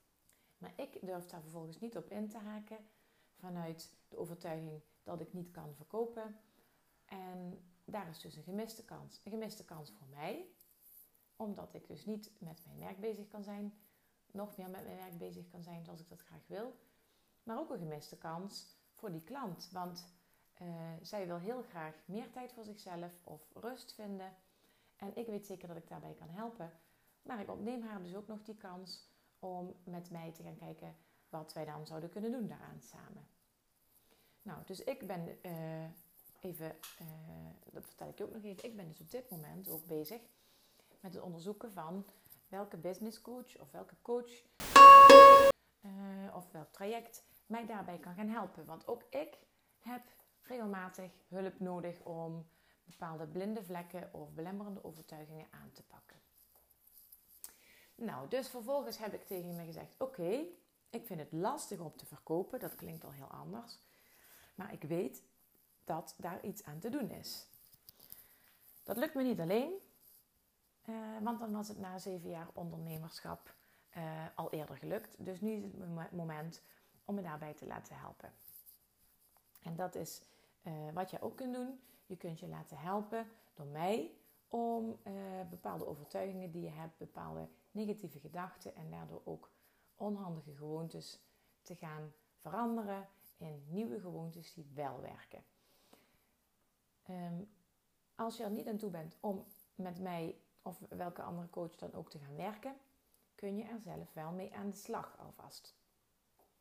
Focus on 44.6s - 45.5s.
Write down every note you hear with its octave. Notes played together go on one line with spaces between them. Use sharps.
C#5
C#5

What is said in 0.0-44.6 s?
Maar ik durf daar vervolgens niet op in te haken vanuit de overtuiging dat ik niet kan verkopen. En daar is dus een gemiste kans. Een gemiste kans voor mij, omdat ik dus niet met mijn werk bezig kan zijn, nog meer met mijn werk bezig kan zijn zoals ik dat graag wil. Maar ook een gemiste kans voor die klant, want uh, zij wil heel graag meer tijd voor zichzelf of rust vinden. En ik weet zeker dat ik daarbij kan helpen. Maar ik ontneem haar dus ook nog die kans om met mij te gaan kijken wat wij dan zouden kunnen doen daaraan samen. Nou, dus ik ben uh, even, uh, dat vertel ik je ook nog even, ik ben dus op dit moment ook bezig met het onderzoeken van welke business coach of welke coach